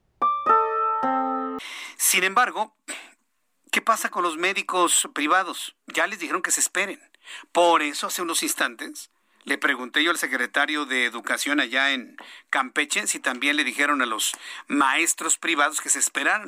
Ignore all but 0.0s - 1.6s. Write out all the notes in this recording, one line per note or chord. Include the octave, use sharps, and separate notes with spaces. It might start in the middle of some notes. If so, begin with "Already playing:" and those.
D6
A4 D#5
C4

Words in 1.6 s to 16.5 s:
Sin embargo, ¿qué pasa con los médicos privados? Ya les dijeron que se esperen. Por eso hace unos instantes le pregunté yo al secretario de Educación allá en Campeche si también le dijeron a los maestros privados que se esperaran.